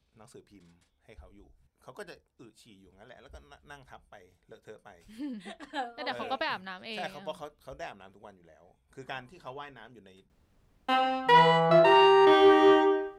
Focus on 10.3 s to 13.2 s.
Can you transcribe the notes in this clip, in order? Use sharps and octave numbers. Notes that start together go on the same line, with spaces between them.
C4
E3 B4
F4 E5
G4 A#5
D#4